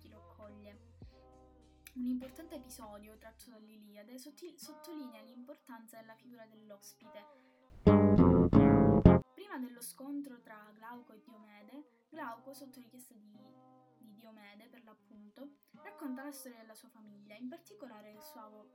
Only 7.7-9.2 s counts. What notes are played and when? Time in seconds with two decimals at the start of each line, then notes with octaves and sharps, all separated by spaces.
7.87 G2 G#3
8.16 E1 F2 B2
8.53 A1 G#2 C#3
9.05 F2 C3 F3 G#3